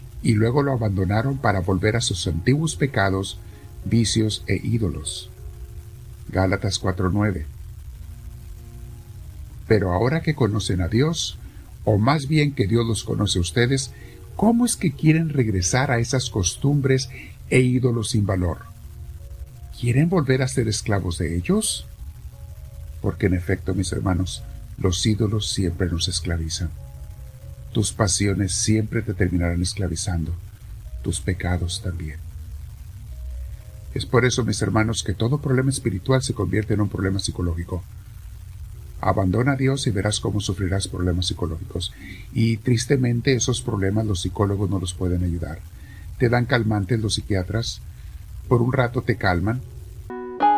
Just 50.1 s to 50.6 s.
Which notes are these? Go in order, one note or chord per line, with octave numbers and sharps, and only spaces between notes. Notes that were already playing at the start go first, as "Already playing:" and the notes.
Already playing: B3 F#4
D4 G#4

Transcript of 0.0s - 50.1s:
y luego lo abandonaron para volver a sus antiguos pecados, vicios e ídolos. Gálatas 4:9. Pero ahora que conocen a Dios, o más bien que Dios los conoce a ustedes, ¿cómo es que quieren regresar a esas costumbres e ídolos sin valor? ¿Quieren volver a ser esclavos de ellos? Porque en efecto, mis hermanos, los ídolos siempre nos esclavizan. Tus pasiones siempre te terminarán esclavizando, tus pecados también. Es por eso, mis hermanos, que todo problema espiritual se convierte en un problema psicológico. Abandona a Dios y verás cómo sufrirás problemas psicológicos. Y tristemente esos problemas los psicólogos no los pueden ayudar. Te dan calmantes los psiquiatras, por un rato te calman,